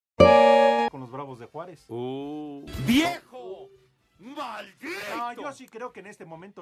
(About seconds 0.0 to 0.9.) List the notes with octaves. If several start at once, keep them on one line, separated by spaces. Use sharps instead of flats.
A#3 C#5 D5 G#5